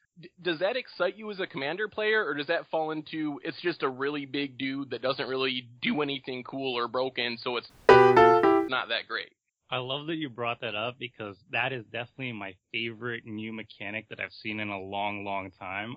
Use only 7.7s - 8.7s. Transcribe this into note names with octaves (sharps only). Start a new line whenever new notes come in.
B2 G4 B4
F4 A4
E4 G4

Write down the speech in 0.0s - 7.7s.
D- does that excite you as a Commander player, or does that fall into it's just a really big dude that doesn't really do anything cool or broken, so it's